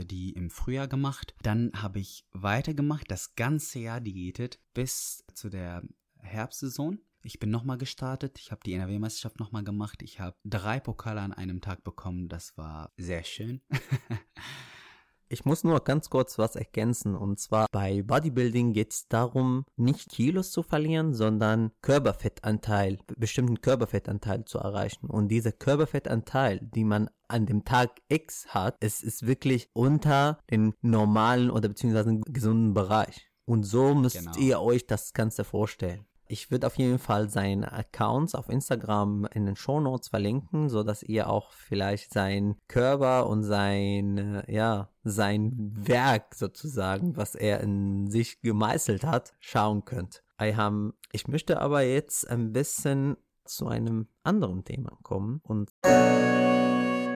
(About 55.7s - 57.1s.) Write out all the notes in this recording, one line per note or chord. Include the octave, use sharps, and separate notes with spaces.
B2 D3 F#3 B3 F#4 C#5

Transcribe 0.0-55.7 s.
die im Frühjahr gemacht. Dann habe ich weitergemacht, das ganze Jahr diätet bis zu der Herbstsaison. Ich bin nochmal gestartet. Ich habe die NRW-Meisterschaft nochmal gemacht. Ich habe drei Pokale an einem Tag bekommen. Das war sehr schön. Ich muss nur ganz kurz was ergänzen. Und zwar bei Bodybuilding geht es darum, nicht Kilos zu verlieren, sondern Körperfettanteil, bestimmten Körperfettanteil zu erreichen. Und dieser Körperfettanteil, die man an dem Tag X hat, es ist wirklich unter den normalen oder beziehungsweise gesunden Bereich. Und so müsst genau. ihr euch das Ganze vorstellen. Ich würde auf jeden Fall seine Accounts auf Instagram in den Show Notes verlinken, so dass ihr auch vielleicht sein Körper und sein, ja, sein Werk sozusagen, was er in sich gemeißelt hat, schauen könnt. Ich möchte aber jetzt ein bisschen zu einem anderen Thema kommen. Und